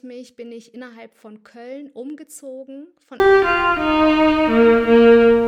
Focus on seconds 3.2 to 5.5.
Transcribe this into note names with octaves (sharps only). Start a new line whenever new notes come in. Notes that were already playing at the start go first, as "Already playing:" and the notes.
Already playing: G4
F4
D#4
A#3
A#3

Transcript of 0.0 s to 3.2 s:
mich, bin ich innerhalb von Köln umgezogen, von